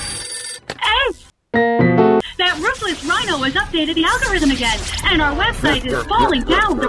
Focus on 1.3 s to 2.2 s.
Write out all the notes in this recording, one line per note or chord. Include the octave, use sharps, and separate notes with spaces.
A#3 A#6
B2 F3 B6
A3 C4 F#4 G#4 A4